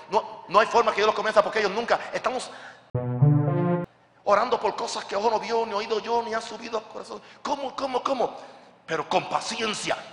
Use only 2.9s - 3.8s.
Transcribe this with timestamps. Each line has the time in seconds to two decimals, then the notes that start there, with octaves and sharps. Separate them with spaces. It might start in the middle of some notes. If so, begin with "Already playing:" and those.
2.95 B2
3.21 D3
3.47 F3